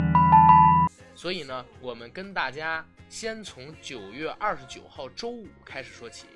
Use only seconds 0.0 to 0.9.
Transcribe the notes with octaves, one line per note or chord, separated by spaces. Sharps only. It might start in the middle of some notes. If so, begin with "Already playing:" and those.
Already playing: E2 D3 G3
B5
A5
B5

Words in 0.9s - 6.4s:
所以呢，我们跟大家先从九月二十九号周五开始说起。